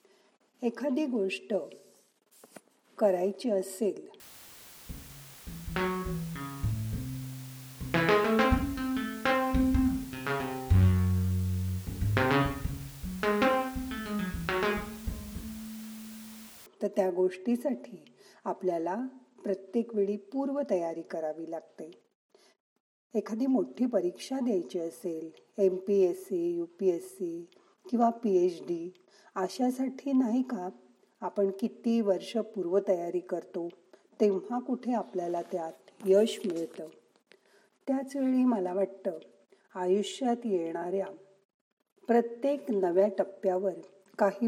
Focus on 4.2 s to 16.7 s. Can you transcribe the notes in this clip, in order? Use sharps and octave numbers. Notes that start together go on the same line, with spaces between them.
C#3
E3
E3
F#3
E3
C#3
A2
C3
C3
E3
G#3
A3
C4
C4
C#4
C4
A3
C4
C4
C4
C#3
C3
C#3
C3
F#2
F#2
G#2
C3
C#3
C#3
C#3
F#3
G#3
C4
C4
A3
G#3
F#3
E3
F#3
G#3
A3
G#3
A3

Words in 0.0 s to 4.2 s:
एखादी गोष्ट करायची असेल